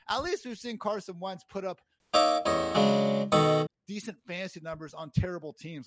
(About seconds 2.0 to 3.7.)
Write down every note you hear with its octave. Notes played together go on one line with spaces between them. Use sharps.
A#3 D#4 C#5 D#5 E5 D6
A1 E2 C#5 D#5
C#3 F#3 G#3 D4
B2 D#3 A4 C#6 D#6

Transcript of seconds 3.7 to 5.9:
decent fantasy numbers on terrible teams.